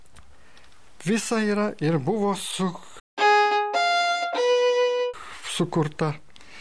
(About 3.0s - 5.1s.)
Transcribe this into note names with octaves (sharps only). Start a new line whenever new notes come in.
G#4
F5
B4